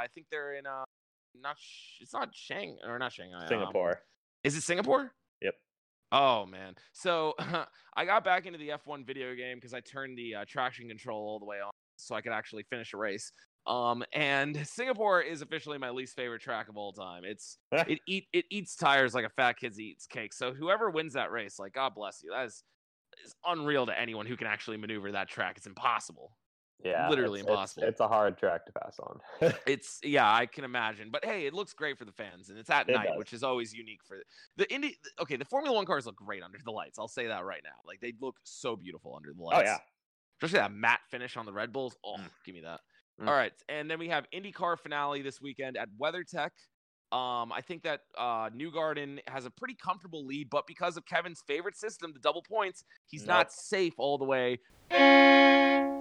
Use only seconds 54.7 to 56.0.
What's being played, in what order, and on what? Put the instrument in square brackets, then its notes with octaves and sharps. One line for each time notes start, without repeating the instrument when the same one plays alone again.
[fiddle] C#4 F4